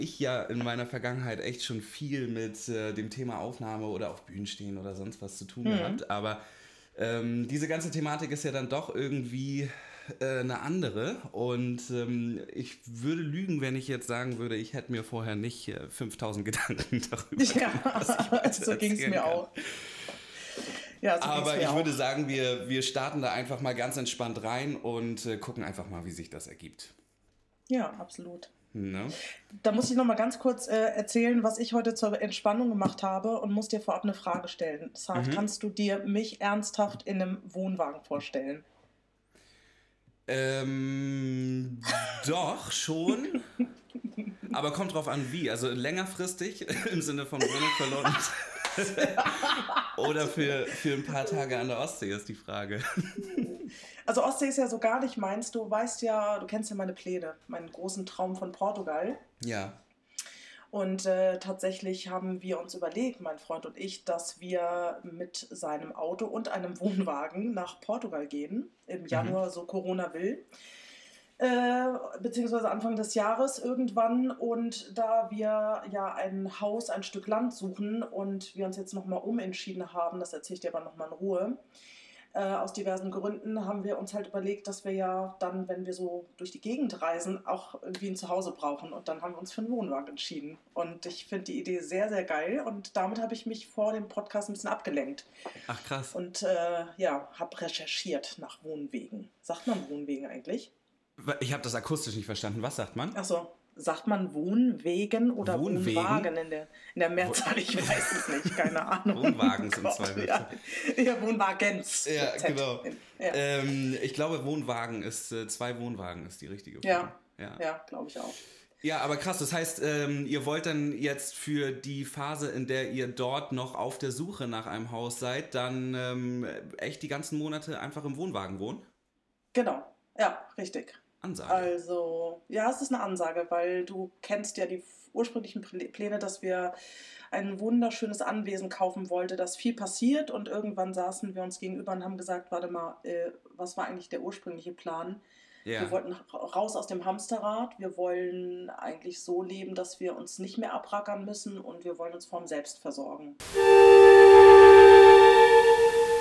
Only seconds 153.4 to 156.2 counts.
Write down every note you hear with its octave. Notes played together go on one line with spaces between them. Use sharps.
G4 A#4 A5